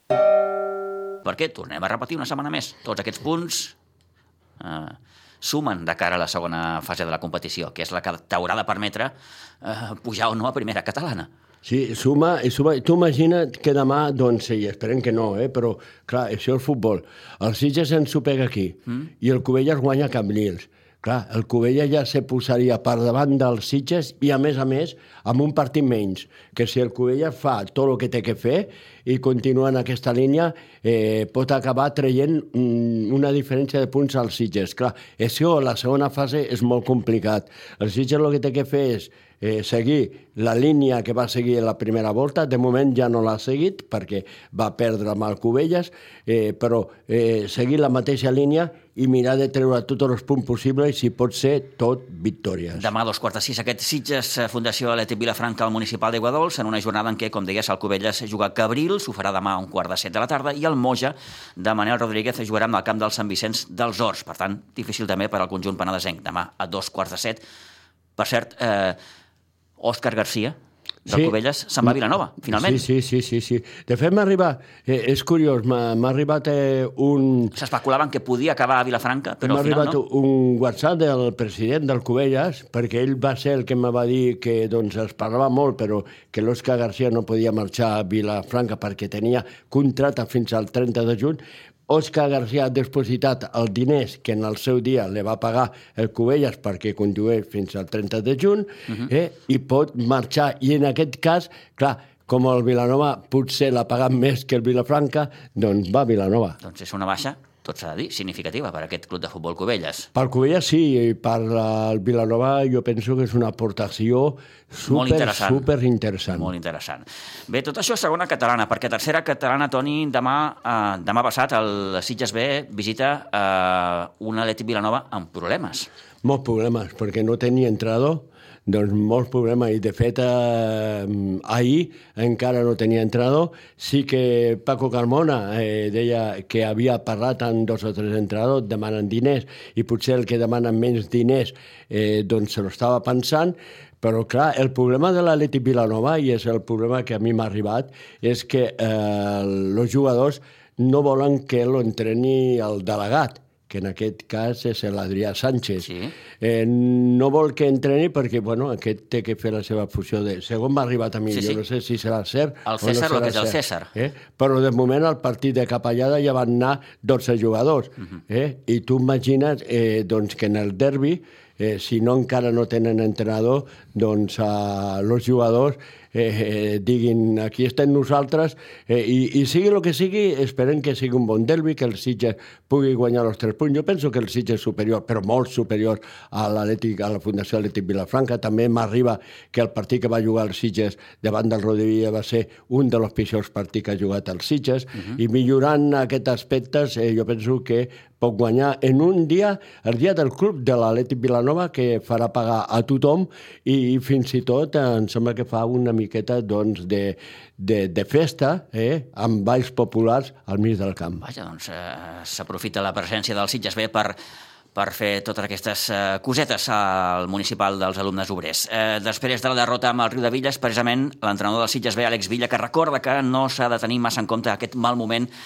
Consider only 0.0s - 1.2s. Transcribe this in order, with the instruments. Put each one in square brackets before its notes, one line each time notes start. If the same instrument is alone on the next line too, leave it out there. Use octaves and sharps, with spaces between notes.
[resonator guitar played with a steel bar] G3 D#5 F#5